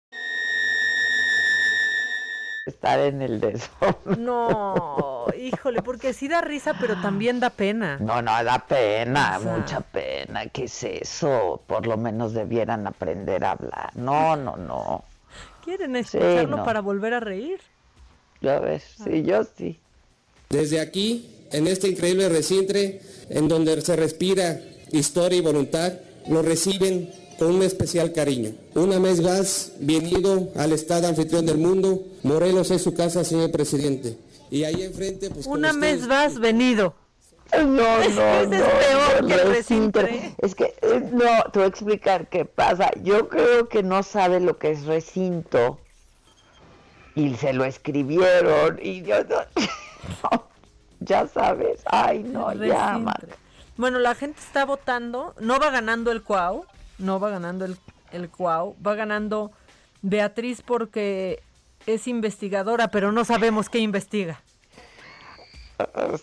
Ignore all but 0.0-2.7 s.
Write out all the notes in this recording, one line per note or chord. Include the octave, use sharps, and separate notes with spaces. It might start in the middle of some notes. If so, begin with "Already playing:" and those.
A6 A#6